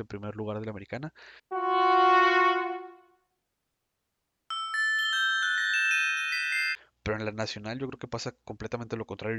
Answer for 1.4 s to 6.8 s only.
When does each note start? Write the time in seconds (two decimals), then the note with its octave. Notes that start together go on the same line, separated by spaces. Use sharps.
1.53 F4 F#4
4.50 E6
4.74 A6
4.99 G7
5.13 G6
5.43 F#6
5.58 A#6
5.74 E7
5.91 D#7
6.17 D#7
6.32 B6
6.52 C7